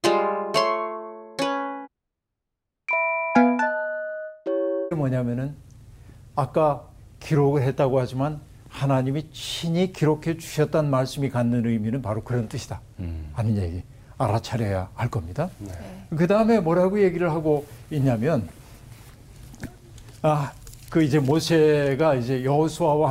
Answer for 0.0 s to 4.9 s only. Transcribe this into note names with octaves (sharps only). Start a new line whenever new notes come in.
G3 G#3 F4
A3 C#5 C6
C#4 B4
E5 B5 D7
B3 F5 G#5
D#5 A5 F#6
E4 G4 C#5